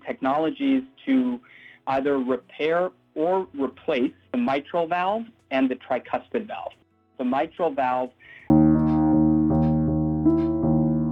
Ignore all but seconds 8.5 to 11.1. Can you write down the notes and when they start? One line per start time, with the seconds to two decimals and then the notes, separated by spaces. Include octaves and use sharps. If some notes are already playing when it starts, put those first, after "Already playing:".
Already playing: D#2 D#4
8.74 D#4
9.13 D#2
9.50 D#2
9.87 D#2
10.25 E4
10.63 D#2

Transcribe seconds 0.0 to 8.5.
technologies to either repair or replace the mitral valve and the tricuspid valve. The mitral valve